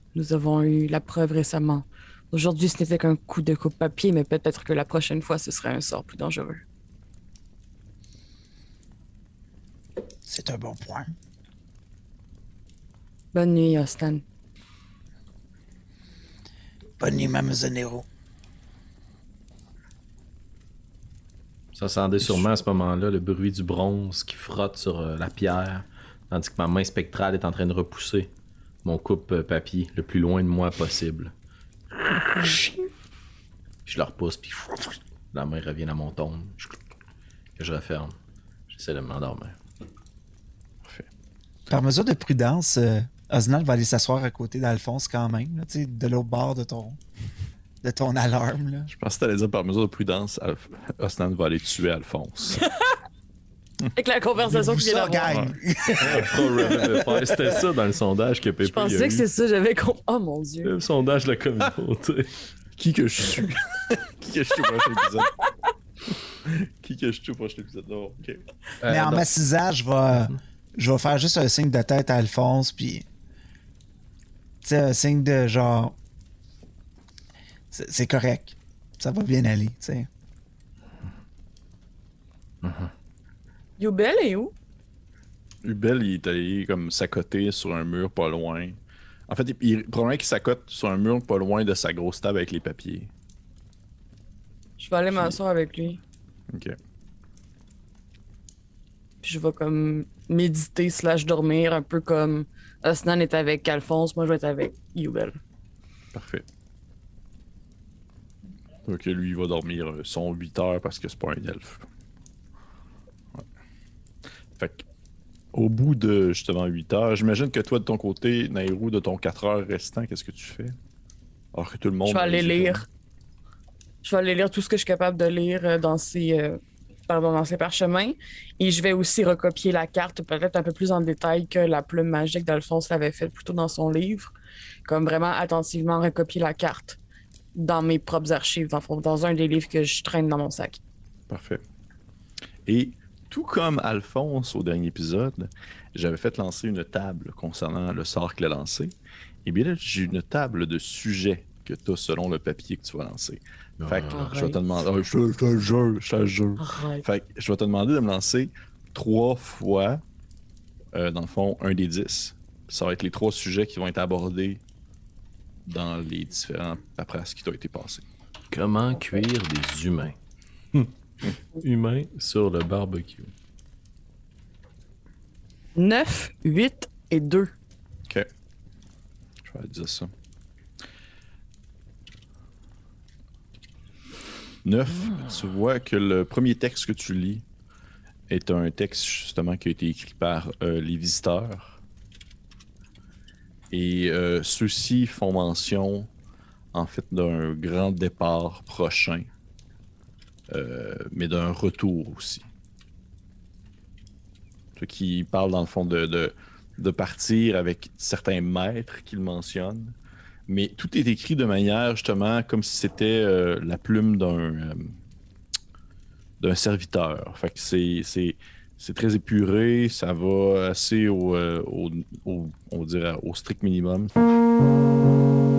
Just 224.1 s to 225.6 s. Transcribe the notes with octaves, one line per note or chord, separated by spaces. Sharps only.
A#3
C#3
C#3